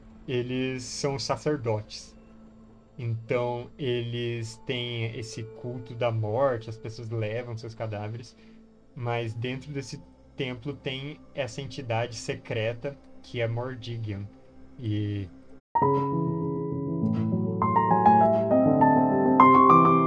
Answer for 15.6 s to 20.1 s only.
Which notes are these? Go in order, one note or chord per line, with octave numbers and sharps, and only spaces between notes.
A#5
C#3 B5
C#3
E3
C#3
C#3
C#3
C#3
E3
A2
A2
F#3
A3
A2 C6
A3 A#5
F#3 G#5
A2 G#5
G3 E5
G3
C4 D#5
D3
C4 A5
C4
G3
C4
C3 C6
C3 C#6
E3 D6
C3 D6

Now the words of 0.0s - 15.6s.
eles são sacerdotes. Então, eles têm esse culto da morte, as pessoas levam seus cadáveres, mas dentro desse templo tem essa entidade secreta que é Mordigian. E